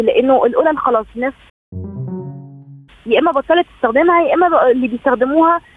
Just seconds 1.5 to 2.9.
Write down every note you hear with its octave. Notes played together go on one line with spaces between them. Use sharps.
F#2
G3
C3
F#3
C#3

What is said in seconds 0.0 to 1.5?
لأنه القلل خلاص الناس